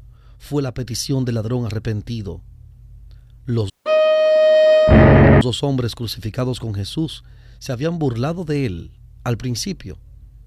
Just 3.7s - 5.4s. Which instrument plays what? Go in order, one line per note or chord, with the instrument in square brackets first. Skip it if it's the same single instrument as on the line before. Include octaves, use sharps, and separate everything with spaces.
[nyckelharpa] D#5
[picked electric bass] F#1 C#2 A2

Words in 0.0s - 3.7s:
Fue la petición del ladrón arrepentido. Los